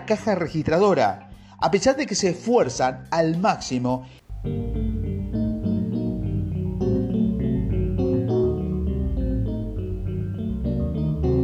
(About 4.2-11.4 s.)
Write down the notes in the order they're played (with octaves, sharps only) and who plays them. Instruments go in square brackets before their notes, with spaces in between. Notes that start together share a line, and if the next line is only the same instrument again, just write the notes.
[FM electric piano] G1
G2 D3 G3 A#3
A1
G2 D3 A3
F#2
D3 G3
A#1
A2 A3 D#4
G1
G2 F#3 A3 D#4
A#2
F#3 A#3 D#4
A1
G2 D#3 G3
F#2
D#3 F#3
A#1
A2 G3 C4 F#4
A#2
F#3 A3
C2
C3 F#3 A3
A1
G2 D#3 F#3
G2
F#3 C4 F#4
A#2
A3 D#4 F#4
D#2
D#3 F#3
D2
C3 G3
A1
A2 F#3 C4
A2
A3 D#4
G1
F#2 F#3
G1
G2 D#3 F#3
G2
F#3 A3
C2
C3 F#3 A#3 D4
D#2
D#3 A3 D#4
D2
C3 F#3 C4 F#4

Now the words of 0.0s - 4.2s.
caja registradora, a pesar de que se esfuerzan al máximo